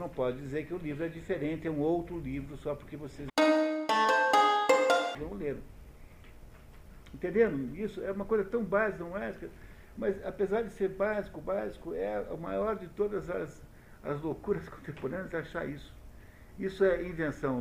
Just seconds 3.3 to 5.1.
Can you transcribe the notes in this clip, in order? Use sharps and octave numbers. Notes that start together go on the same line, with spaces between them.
D#4
A3
C5
G#4
C5
F5